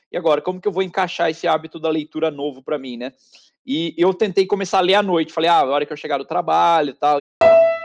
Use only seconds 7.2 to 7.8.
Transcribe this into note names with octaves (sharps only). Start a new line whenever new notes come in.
E5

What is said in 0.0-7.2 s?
e agora, como que eu vou encaixar esse hábito da leitura novo para mim, né? E eu tentei começar a ler à noite, falei, ah, a hora que eu chegar do trabalho tal,